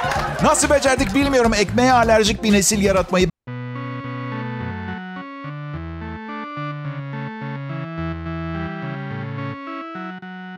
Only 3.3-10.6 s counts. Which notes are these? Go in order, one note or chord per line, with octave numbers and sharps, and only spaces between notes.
B2
C#4
B2
A3
F#2
F#3
C#4
D3
E2
A3
D4
D3
C#3
A3
C#3
E3
E2
E3
G3
C#3
A2
C#4
E4
F#3
F#3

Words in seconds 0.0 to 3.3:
Nasıl becerdik bilmiyorum ekmeğe alerjik bir nesil yaratmayı.